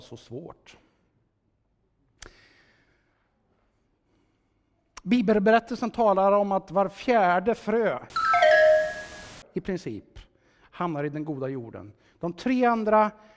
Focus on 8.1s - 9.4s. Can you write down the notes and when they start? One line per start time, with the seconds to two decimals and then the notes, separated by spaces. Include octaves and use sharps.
8.16 E6
8.25 G6
8.34 F5
8.42 D#5
8.51 G#6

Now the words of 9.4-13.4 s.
i princip hamnar i den goda jorden. De tre andra